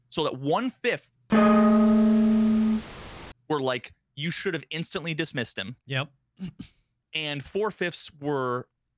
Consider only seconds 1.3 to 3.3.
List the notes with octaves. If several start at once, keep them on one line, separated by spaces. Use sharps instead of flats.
A3 G#4 D#5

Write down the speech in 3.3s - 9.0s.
were like, you should have instantly dismissed him. Yep. And four fifths were